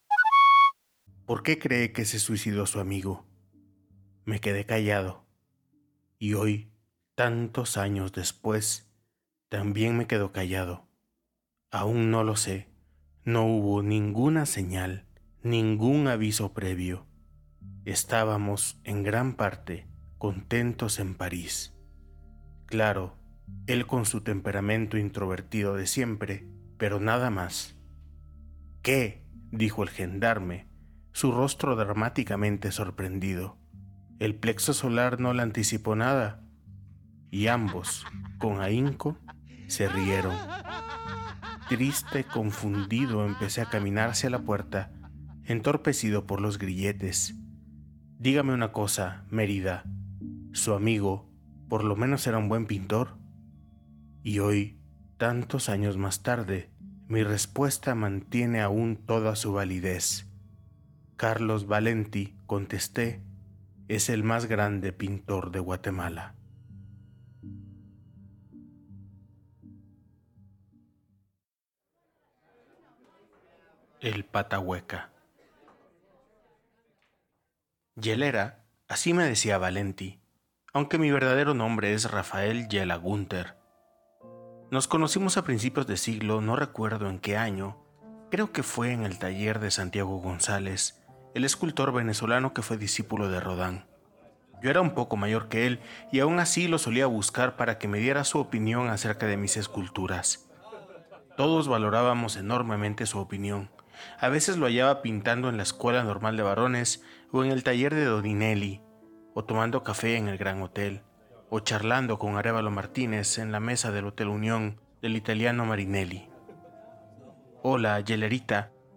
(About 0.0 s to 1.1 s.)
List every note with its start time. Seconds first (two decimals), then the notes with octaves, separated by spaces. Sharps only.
0.11 G#5
0.17 F#6
0.24 A5
0.31 C#6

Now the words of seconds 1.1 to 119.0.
¿por qué cree que se suicidó su amigo? Me quedé callado. Y hoy, tantos años después, también me quedo callado. Aún no lo sé. No hubo ninguna señal, ningún aviso previo. Estábamos, en gran parte, contentos en París. Claro, él con su temperamento introvertido de siempre, pero nada más. ¿Qué? dijo el gendarme, su rostro dramáticamente sorprendido. El plexo solar no le anticipó nada, y ambos, con ahínco, se rieron. Triste, confundido, empecé a caminar hacia la puerta, entorpecido por los grilletes. Dígame una cosa, Mérida, su amigo, por lo menos era un buen pintor. Y hoy, tantos años más tarde, mi respuesta mantiene aún toda su validez. Carlos Valenti, contesté, es el más grande pintor de Guatemala. El patahueca. Yelera, así me decía Valenti, aunque mi verdadero nombre es Rafael Yela Gunther. Nos conocimos a principios de siglo, no recuerdo en qué año, creo que fue en el taller de Santiago González, el escultor venezolano que fue discípulo de Rodán. Yo era un poco mayor que él y aún así lo solía buscar para que me diera su opinión acerca de mis esculturas. Todos valorábamos enormemente su opinión a veces lo hallaba pintando en la Escuela Normal de Varones o en el taller de Dodinelli, o tomando café en el Gran Hotel, o charlando con Arevalo Martínez en la mesa del Hotel Unión del italiano Marinelli. Hola, Yelerita.